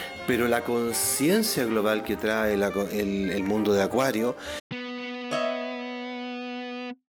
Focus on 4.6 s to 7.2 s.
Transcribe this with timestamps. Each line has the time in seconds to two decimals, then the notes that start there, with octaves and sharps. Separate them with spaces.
4.72 B3
5.31 C#5 D#5 E5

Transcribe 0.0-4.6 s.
pero la conciencia global que trae co- el, el mundo de Acuario